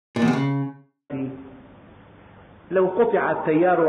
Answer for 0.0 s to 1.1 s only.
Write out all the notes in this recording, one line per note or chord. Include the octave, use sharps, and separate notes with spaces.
A#2
E2
C3
C#3